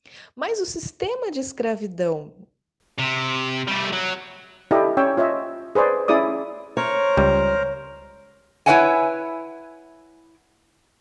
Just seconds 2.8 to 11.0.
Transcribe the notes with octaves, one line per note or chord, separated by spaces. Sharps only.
C3
G3 A3
F#3
E4 G4 A4 D5 D#5
C#4 C#5 G5 E6
F4 C#5 D#5 E5
G#4 B4 C5 D5
C#4 E4 G#4 D5 D#6
A#4 C5 C#5 A#5
C#2 G3
E4 B4 C#5 E5 F#5 G#5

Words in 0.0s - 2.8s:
Mas o sistema de escravidão